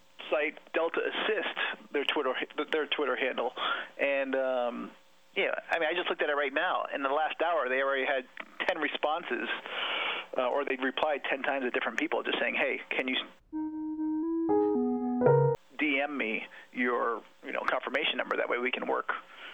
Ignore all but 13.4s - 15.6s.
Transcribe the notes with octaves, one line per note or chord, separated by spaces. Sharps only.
D#4
D#4
D#4
E4
D#4 G#4
B3
B3
B4
C#3 A#4